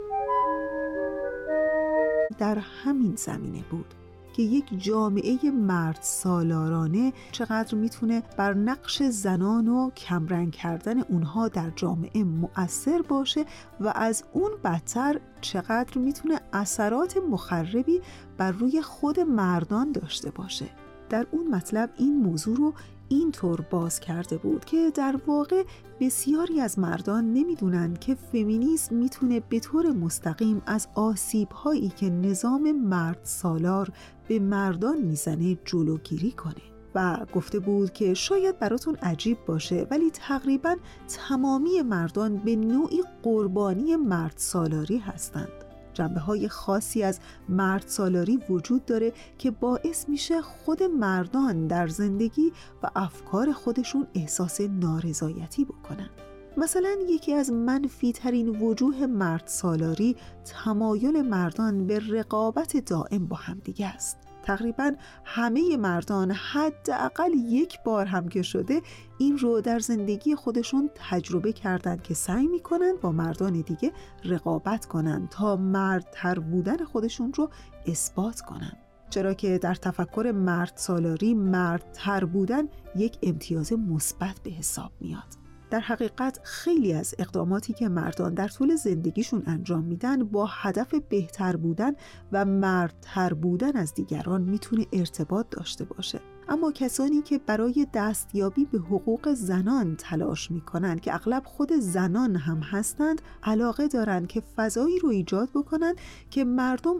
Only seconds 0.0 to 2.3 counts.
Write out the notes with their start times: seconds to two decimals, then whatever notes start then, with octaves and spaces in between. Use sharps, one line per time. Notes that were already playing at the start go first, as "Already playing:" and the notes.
Already playing: G#4
0.09 G5
0.19 C#5
0.27 B5
0.43 D#4 C#5
0.69 D#4
0.94 G4
1.21 B4
1.45 D#4 D#5
1.71 D#4
1.96 A#4